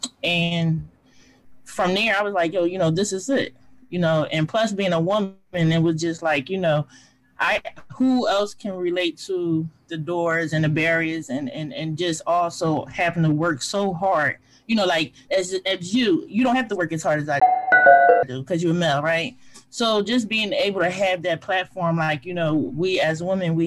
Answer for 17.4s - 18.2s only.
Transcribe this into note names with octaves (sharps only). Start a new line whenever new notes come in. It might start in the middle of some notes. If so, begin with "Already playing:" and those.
F#5
F5 F#6
C#5 F5
B4